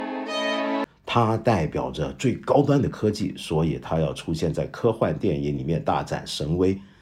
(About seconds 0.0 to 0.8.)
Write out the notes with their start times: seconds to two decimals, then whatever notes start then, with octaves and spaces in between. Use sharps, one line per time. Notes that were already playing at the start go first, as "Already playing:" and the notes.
Already playing: A3 C4 D#4 G#4
0.27 A3 C#4 E4 A4 D#5